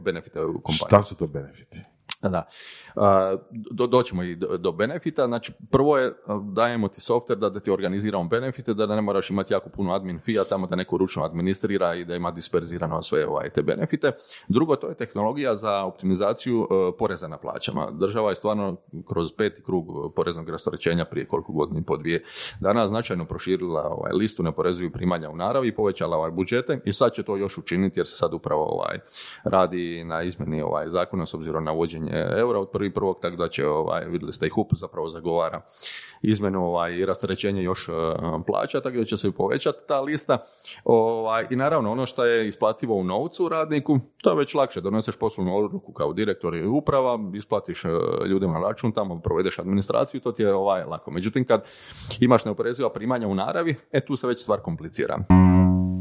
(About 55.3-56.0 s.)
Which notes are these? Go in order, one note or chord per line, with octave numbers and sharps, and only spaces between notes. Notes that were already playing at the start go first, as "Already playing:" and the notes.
Already playing: F#2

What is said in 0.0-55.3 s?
benefite u kompaniji. Šta su to benefiti? Da. Do, doćemo i do, benefita. Znači, prvo je, dajemo ti softver da, da ti organiziramo benefite, da ne moraš imati jako puno admin fija tamo da neko ručno administrira i da ima disperzirano sve ovaj, te benefite. Drugo, to je tehnologija za optimizaciju e, poreza na plaćama. Država je stvarno kroz peti krug poreznog rastorećenja prije koliko godina po dvije dana značajno proširila ovaj, listu neporezivih primanja u naravi povećala ovaj budžete i sad će to još učiniti jer se sad upravo ovaj, radi na izmjeni ovaj, zakona s obzirom na uvođenje eura od prvi prvog, tako da će, ovaj, vidjeli ste i HUP zapravo zagovara izmenu ovaj, rasterećenje još uh, plaća, tako da će se povećati ta lista. Ovaj, I naravno, ono što je isplativo u novcu radniku, to je već lakše. Doneseš poslovnu odluku kao direktor i uprava, isplatiš uh, ljudima račun, tamo provedeš administraciju, to ti je ovaj, lako. Međutim, kad imaš neoporeziva primanja u naravi, e tu se već stvar komplicira.